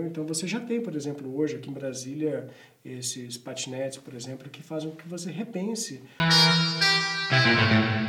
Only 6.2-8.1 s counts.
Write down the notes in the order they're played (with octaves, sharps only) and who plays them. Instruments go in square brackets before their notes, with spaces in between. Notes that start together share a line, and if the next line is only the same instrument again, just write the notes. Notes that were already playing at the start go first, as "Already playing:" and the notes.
Already playing: [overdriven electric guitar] E3
[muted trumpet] A#4
G4
[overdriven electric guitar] C3 [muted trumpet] E4
[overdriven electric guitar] A#2
A2
A2